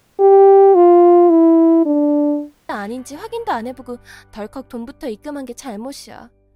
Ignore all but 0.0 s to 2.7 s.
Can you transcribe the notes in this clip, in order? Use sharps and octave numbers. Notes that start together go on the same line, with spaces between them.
G4
F4
E4
D4